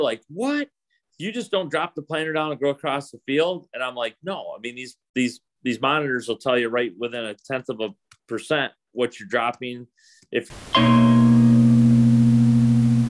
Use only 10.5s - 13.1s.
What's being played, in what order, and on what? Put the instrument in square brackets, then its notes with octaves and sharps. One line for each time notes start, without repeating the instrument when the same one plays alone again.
[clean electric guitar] B2 A#3 D#4 C#5 E5 C6